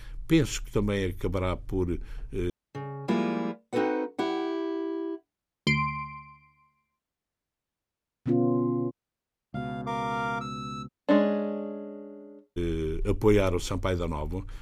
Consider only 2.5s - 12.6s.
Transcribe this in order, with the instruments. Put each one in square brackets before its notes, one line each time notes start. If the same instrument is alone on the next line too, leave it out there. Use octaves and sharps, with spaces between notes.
[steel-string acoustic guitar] C#3
F3 G3 G#3 A#3 E4 F4
C4 D#4 F#4 A4 B4 F#5
E4 G4 F#5
[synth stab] D2 C6 D7
[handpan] B2 D3 B3 C#4 F4
[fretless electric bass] C#2 B2 [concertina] F5
[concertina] A#4 F5 D6
E6
[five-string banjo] G#3 C#4 D4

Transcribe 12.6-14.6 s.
apoiar o Sampaio da Nova.